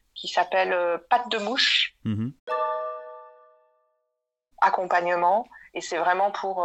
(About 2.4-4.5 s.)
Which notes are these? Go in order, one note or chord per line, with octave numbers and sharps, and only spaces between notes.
B4 D#5 A5 D6 A6